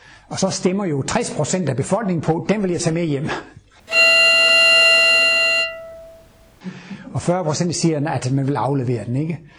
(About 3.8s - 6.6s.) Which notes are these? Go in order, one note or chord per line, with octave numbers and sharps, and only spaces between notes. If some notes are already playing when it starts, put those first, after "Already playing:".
E5 F6